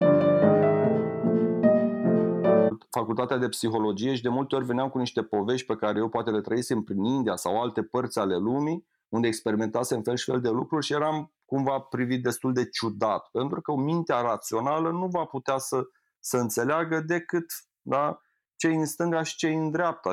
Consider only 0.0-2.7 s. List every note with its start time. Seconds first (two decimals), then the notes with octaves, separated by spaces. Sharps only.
0.01 G2 D3 F3 D5
0.21 D5
0.42 G#2 D#3 G#3 D#5
0.63 E5
0.82 C3 E3 A3
1.23 A#2 F3 A3
1.63 A#2 G3 D#5
2.04 C3 F3 A3
2.44 A2 F#3 A3 D5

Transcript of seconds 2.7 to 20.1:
facultatea de psihologie și de multe ori veneam cu niște povești pe care eu poate le trăisem prin India sau alte părți ale lumii, unde experimentasem fel și fel de lucruri și eram cumva privit destul de ciudat, pentru că mintea rațională nu va putea să, să înțeleagă decât da? ce în stânga și ce în dreapta.